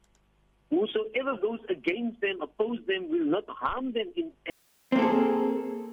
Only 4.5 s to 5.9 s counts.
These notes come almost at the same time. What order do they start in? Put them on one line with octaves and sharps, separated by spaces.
C4 A#3 A4 G#4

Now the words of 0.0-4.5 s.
Whosoever goes against them, oppose them, will not harm them in,